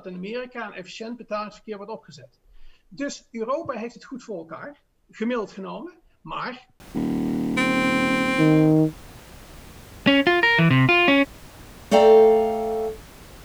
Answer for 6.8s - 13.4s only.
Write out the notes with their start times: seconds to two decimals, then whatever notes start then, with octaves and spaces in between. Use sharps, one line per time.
6.95 D#1
7.57 C4
8.39 D#3
10.07 C#4
10.27 F4
10.43 A#4
10.59 E3
10.70 C3
10.89 F4
11.08 C#4
11.91 A3 A4 D5 F5 G5 A#5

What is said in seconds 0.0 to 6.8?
in Amerika een efficiënt betalingsverkeer wordt opgezet. Dus Europa heeft het goed voor elkaar, gemiddeld genomen. Maar